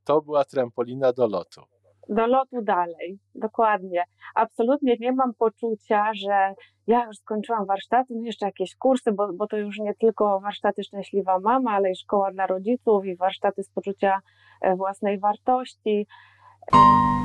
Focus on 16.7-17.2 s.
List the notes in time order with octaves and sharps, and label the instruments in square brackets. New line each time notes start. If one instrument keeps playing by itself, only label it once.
[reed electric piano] F#2 D3 G3 B3 [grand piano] A#5 C6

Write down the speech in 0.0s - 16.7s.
To była trampolina do lotu do lotu dalej. Dokładnie. Absolutnie nie mam poczucia, że ja już skończyłam warsztaty, no jeszcze jakieś kursy, bo, bo to już nie tylko warsztaty Szczęśliwa Mama, ale i szkoła dla rodziców i warsztaty z poczucia e, własnej wartości